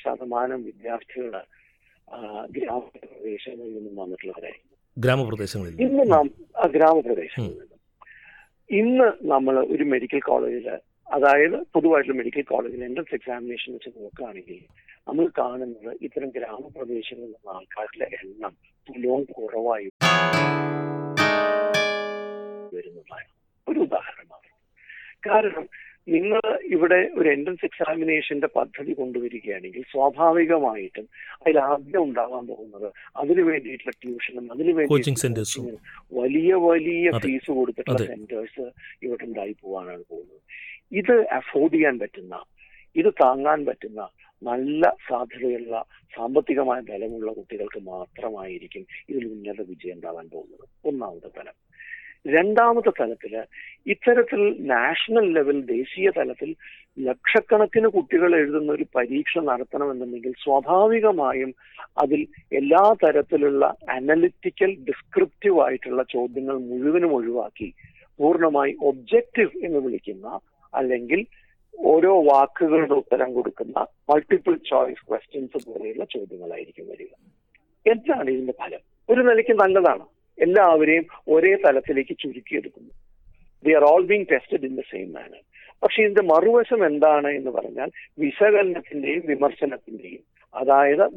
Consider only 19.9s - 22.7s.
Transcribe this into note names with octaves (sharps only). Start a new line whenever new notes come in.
E3 F3 B3 E4 G#4 C#5
D3 E4
G#3 A3 D#4 D5
D5 G#5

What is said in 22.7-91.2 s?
വരുന്നതാണ്. ഒരു ഉദാഹരണമാണ്. കാരണം നിങ്ങൾ ഇവിടെ ഒരു എൻട്രൻസ് എക്സാമിനേഷന്റെ പദ്ധതി കൊണ്ടുവരികയാണെങ്കിൽ സ്വാഭാവികമായിട്ടും അതിൽ ആദ്യം ഉണ്ടാവാൻ പോകുന്നത് അതിനു വേണ്ടിയിട്ടുള്ള ട്യൂഷനും അതിനു വേണ്ടി. വലിയ വലിയ ഫീസ് കൊടുത്തിട്ടുള്ള സെന്റേഴ്സ് ഇവിടെ ഉണ്ടായി പോവാനാണ് പോകുന്നത്. ഇത് അഫോർഡ് ചെയ്യാൻ പറ്റുന്ന ഇത് താങ്ങാൻ പറ്റുന്ന നല്ല സാധ്യതയുള്ള സാമ്പത്തികമായ ബലമുള്ള കുട്ടികൾക്ക് മാത്രമായിരിക്കും ഇതിൽ ഉന്നത വിജയം ഉണ്ടാവാൻ പോകുന്നത്. ഒന്നാമത്തെ തലം. രണ്ടാമത്തെ തലത്തിൽ ഇത്തരത്തിൽ നാഷണൽ ലെവൽ ദേശീയ തലത്തിൽ ലക്ഷക്കണക്കിന് കുട്ടികൾ എഴുതുന്ന ഒരു പരീക്ഷ നടത്തണമെന്നുണ്ടെങ്കിൽ സ്വാഭാവികമായും അതിൽ എല്ലാ തരത്തിലുള്ള അനലിറ്റിക്കൽ ഡിസ്ക്രിപ്റ്റീവ് ആയിട്ടുള്ള ചോദ്യങ്ങൾ മുഴുവനും ഒഴിവാക്കി പൂർണമായി ഒബ്ജക്റ്റീവ് എന്ന് വിളിക്കുന്ന അല്ലെങ്കിൽ ഓരോ വാക്കുകളുടെ ഉത്തരം കൊടുക്കുന്ന മൾട്ടിപ്പിൾ ചോയ്സ് ക്വസ്റ്റ്യൻസ് പോലെയുള്ള ചോദ്യങ്ങളായിരിക്കും വരിക. എന്താണ് ഇതിന്റെ ഫലം? ഒരു നിലയ്ക്ക് നല്ലതാണ്. എല്ലാവരെയും ഒരേ തലത്തിലേക്ക് ചുരുക്കിയെടുക്കുന്നു. They are all being tested in the same manner പക്ഷെ ഇതിന്റെ മറുവശം എന്താണ് എന്ന് പറഞ്ഞാൽ വിശകലനത്തിന്റെയും വിമർശനത്തിന്റെയും അതായത്